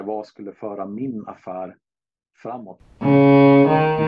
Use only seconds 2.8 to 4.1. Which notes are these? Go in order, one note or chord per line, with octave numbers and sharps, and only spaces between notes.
C#3
D#3